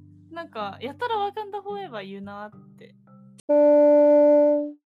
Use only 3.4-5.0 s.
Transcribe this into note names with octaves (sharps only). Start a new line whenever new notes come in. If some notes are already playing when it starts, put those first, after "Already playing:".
D4